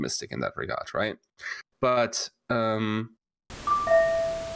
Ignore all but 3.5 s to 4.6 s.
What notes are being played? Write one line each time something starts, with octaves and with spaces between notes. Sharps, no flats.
D6
E5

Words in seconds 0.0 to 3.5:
Mystic in that regard, right? But um,